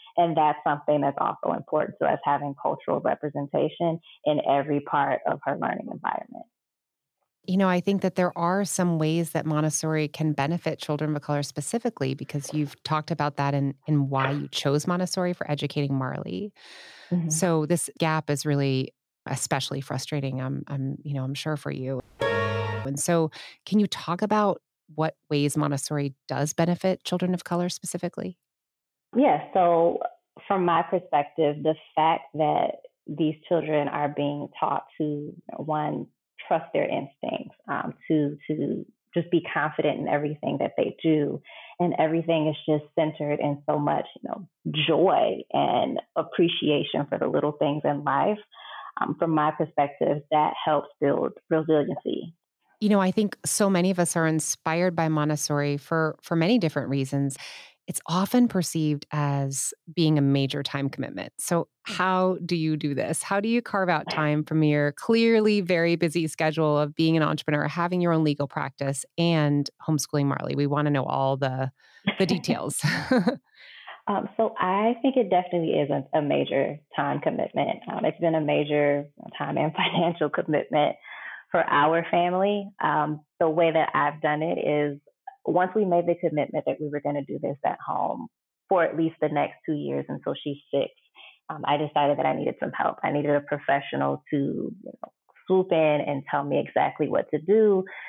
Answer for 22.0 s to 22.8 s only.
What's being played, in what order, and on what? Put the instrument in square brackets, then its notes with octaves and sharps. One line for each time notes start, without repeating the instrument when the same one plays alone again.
[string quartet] G#2 A3 [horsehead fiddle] A#4 [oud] C#5 [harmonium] A#5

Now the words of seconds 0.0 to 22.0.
And that's something that's also important to us having cultural representation in every part of her learning environment. You know, I think that there are some ways that Montessori can benefit children of color specifically because you've talked about that in, in why you chose Montessori for educating Marley. Mm-hmm. So this gap is really especially frustrating. I'm, I'm, you know, I'm sure for you.